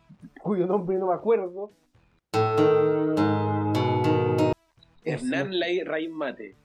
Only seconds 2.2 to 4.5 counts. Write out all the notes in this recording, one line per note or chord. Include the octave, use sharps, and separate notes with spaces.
A2
D#3
G#2
B2
D#3
D#4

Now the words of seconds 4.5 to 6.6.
Hernán Raíz Mate.